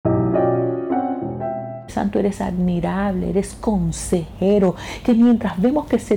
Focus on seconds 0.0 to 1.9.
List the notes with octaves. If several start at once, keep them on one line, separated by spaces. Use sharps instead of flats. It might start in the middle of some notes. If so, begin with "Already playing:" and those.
B1 E2 A2 G4 D#5
C#4 F4 F#4 D5 D#5 G5
C4 C#4 F#5 G5
E1
E5 G5